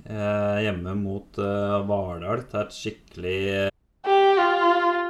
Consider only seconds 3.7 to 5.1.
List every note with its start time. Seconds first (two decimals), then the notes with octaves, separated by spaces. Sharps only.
4.05 G4
4.37 F4